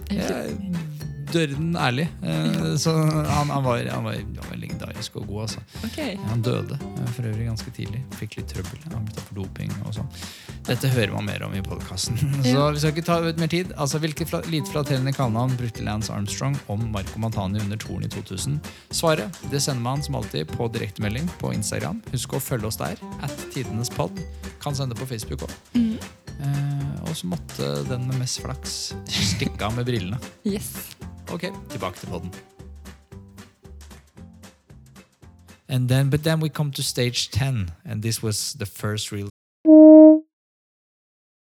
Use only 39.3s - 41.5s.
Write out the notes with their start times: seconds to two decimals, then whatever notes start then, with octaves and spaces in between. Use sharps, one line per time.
39.67 D#4